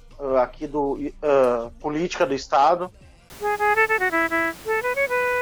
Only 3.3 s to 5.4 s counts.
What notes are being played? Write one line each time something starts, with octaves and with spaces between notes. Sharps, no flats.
G#4
G#4
A4
A4
F#4
E4
E4
A4
B4
C#5
B4